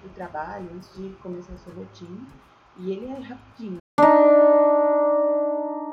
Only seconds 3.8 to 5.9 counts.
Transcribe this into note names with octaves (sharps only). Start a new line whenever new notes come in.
D4 D#4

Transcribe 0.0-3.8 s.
pro trabalho, antes de começar a sua rotina. E ele é rapidinho,